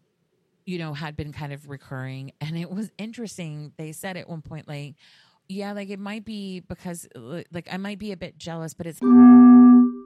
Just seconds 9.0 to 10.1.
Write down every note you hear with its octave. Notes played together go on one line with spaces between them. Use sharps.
B3 G4 D6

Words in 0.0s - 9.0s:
you know, had been kind of recurring. And it was interesting. They said at one point, like, yeah, like it might be because, like, I might be a bit jealous, but it's